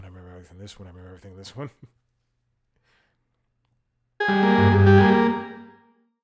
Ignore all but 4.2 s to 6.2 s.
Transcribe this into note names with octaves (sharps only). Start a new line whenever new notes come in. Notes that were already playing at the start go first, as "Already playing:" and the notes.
Already playing: G#4
G3
A#3
G2
G2
G3 G4
A#3 G#4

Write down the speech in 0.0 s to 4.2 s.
I remember everything this one. I remember everything this one.